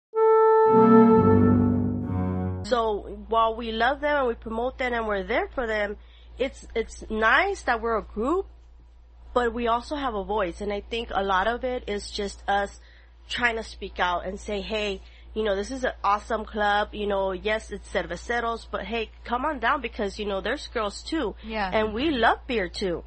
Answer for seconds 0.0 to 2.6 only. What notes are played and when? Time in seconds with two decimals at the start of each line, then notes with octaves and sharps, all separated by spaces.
0.16 A4
0.69 C3 G3 A#3
1.14 G1 C#2 F#3
2.02 F#2 F#3